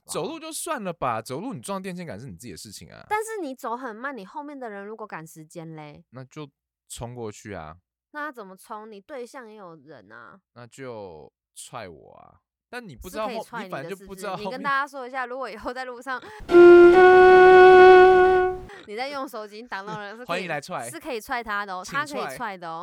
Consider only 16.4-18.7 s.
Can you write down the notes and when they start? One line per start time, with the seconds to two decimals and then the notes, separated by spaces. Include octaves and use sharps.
16.52 F4
17.01 F#4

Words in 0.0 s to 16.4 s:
走路就算了吧，走路你撞电线杆是你自己的事情啊，但是你走很慢，你后面的人如果赶时间嘞，那就冲过去啊，那他怎么冲？你对象也有人啊。那就踹我啊。但你不知道你反正，就不知道你跟大家说一下，如果以后在路上